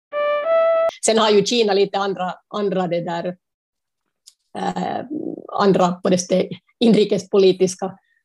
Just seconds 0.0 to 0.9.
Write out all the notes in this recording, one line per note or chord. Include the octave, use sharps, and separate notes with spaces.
D5
E5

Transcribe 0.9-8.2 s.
Sen har ju Kina lite andra, andra det där eh, andra på det inrikespolitiska